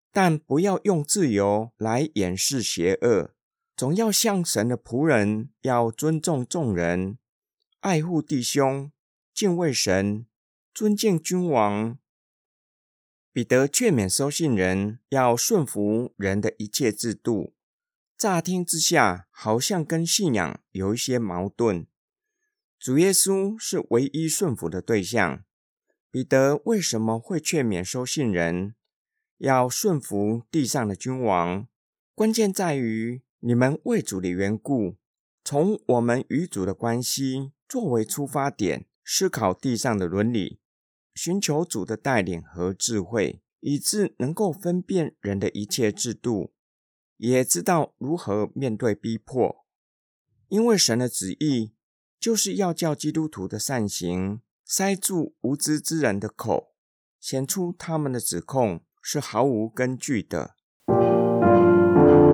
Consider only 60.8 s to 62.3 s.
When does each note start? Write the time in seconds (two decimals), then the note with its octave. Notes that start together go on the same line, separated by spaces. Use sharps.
60.88 A#2 F3 G4
61.42 G2 F3 F4
61.96 F2 D3 F3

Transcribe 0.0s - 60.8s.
但不要用自由来掩饰邪恶，总要像神的仆人，要尊重众人，爱护弟兄，敬畏神，尊敬君王。彼得劝勉收信人要顺服人的一切制度。乍听之下，好像跟信仰有一些矛盾。主耶稣是唯一顺服的对象，彼得为什么会劝勉收信人？要顺服地上的君王，关键在于你们为主的缘故，从我们与主的关系作为出发点，思考地上的伦理，寻求主的带领和智慧，以致能够分辨人的一切制度，也知道如何面对逼迫。因为神的旨意就是要叫基督徒的善行塞住无知之人的口，显出他们的指控。是毫无根据的，